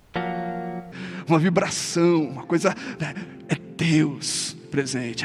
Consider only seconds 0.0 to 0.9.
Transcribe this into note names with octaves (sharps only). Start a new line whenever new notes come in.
F3 F#3 A#3 F#4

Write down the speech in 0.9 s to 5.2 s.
Uma vibração, uma coisa. Né, é Deus presente.